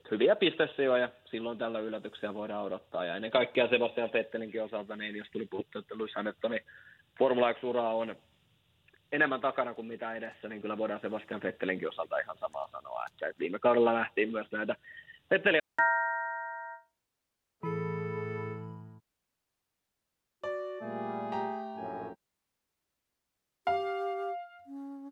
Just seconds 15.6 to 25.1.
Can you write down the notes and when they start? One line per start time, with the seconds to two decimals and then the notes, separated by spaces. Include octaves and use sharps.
15.78 E5 A#5 F6 G6 A#6
17.63 A2 E3 G#4 A4 B5
20.44 F#4 D5
20.81 A#2 G3 A3 G#4
21.32 G4 A#5
21.77 A#1 F#2 A2 G#5
23.67 G4 F5
24.66 C#4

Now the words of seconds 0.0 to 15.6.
hyviä pistesijoja, silloin tällä yllätyksiä voidaan odottaa. Ja ennen kaikkea Sebastian Vettelinkin osalta, niin jos tuli puhuttu, että Lewis Hamiltonin Formula 1-ura on enemmän takana kuin mitä edessä, niin kyllä voidaan Sebastian Vettelinkin osalta ihan samaa sanoa. Että viime kaudella nähtiin myös näitä. Vetteli